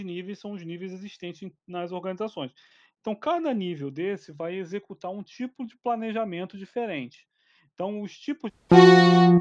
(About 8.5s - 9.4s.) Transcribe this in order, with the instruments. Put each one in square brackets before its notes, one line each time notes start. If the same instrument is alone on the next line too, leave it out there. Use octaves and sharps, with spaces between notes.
[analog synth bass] F3 [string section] F#4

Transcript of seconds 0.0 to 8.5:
níveis são os níveis existentes nas organizações. Então, cada nível desse vai executar um tipo de planejamento diferente. Então, os tipos